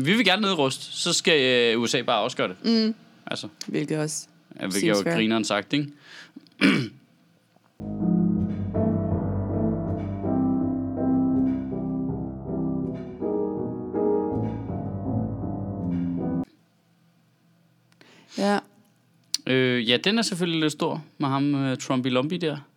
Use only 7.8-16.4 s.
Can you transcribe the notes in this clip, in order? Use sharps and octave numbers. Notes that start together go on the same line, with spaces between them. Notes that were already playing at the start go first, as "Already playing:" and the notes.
Already playing: G#1 G#2
G#2 F3
G1
G2 E3 A3
G1
G2 E3 A3
G2
E3 G3 C4 E4
G2
E3 G3 C4 E4
C2
C3 E3 G3
C2
C3 E3 G3
B2
G3 A#3 D#4 G#4
B2
G3 A#3 D#4 G#4
A1
G2 D3
A1
G2 D3
F2
C3 E3 G3 B3